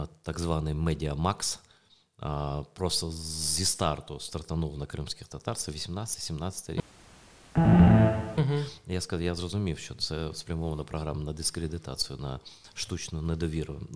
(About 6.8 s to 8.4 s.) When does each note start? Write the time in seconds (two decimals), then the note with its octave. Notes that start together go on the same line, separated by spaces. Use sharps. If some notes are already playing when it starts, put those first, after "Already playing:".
7.57 E3
7.65 A2
7.72 F3
7.80 F2
7.87 A2